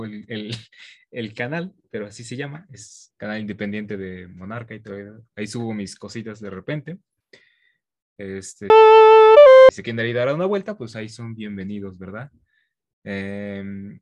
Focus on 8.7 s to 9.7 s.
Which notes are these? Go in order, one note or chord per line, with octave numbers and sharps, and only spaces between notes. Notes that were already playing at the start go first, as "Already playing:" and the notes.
Already playing: A4
D5
C5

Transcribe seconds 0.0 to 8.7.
el, el, canal, pero así se llama, es canal independiente de Monarca y todo. Ahí subo mis cositas de repente. Este,